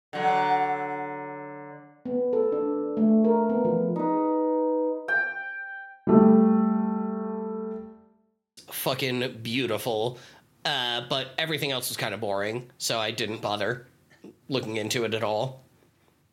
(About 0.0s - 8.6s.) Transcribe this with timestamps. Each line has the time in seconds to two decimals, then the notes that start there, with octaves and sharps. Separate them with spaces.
0.13 D3 F#3
2.06 B3
2.33 A4
2.52 D4
2.97 A3
3.24 A#4
3.49 B3
3.65 F3
3.96 D#4 B4
5.08 G5
6.07 G3 A3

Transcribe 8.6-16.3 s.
fucking beautiful. Uh, but everything else was kind of boring, so I didn't bother looking into it at all.